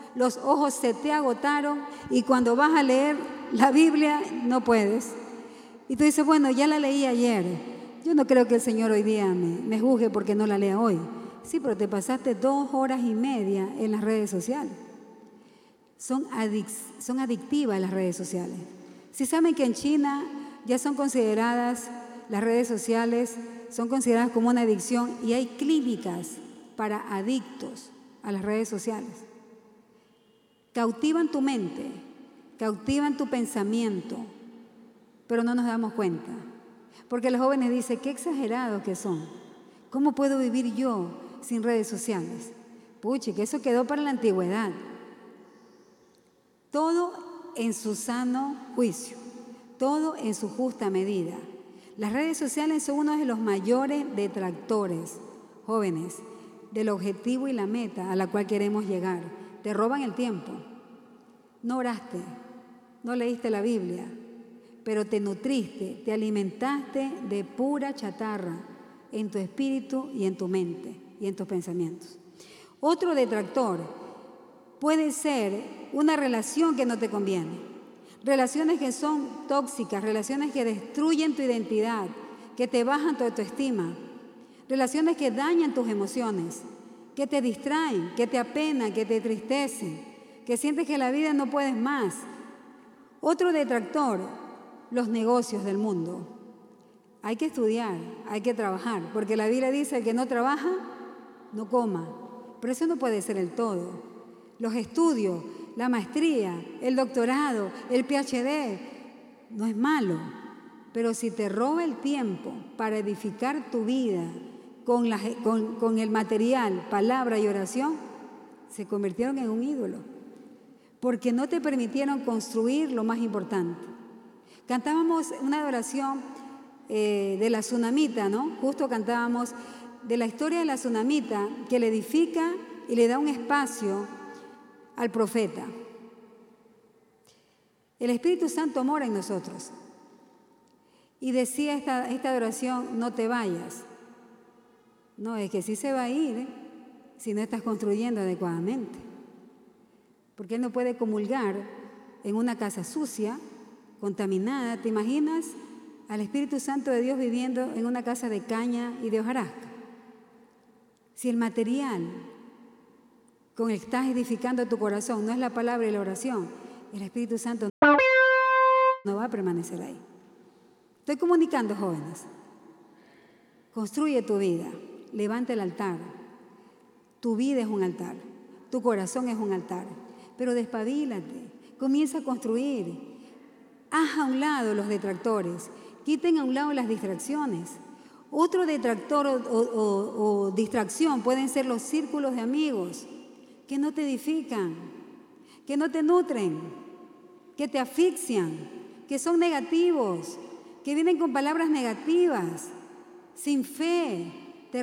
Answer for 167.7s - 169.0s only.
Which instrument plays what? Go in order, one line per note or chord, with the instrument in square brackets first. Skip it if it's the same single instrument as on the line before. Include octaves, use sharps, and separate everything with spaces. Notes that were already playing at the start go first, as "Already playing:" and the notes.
[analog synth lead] D4
C5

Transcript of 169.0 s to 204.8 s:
no va a permanecer ahí. Estoy comunicando, jóvenes. Construye tu vida, levanta el altar. Tu vida es un altar, tu corazón es un altar, pero despabilate, comienza a construir. Haz a un lado los detractores, quiten a un lado las distracciones. Otro detractor o distracción pueden ser los círculos de amigos que no te edifican, que no te nutren, que te asfixian, que son negativos, que vienen con palabras negativas, sin fe, te